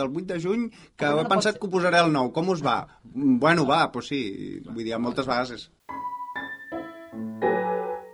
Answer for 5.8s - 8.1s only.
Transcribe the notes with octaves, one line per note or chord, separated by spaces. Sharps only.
B5
A6
E4
A2
F#3 G4 A4 B4 G#5 A#6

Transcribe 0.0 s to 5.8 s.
que el 8 de juny, que Ah, he no pensat pot que ho posaré el 9, com us va? Bueno, va, doncs sí. Vull dir, moltes vegades és...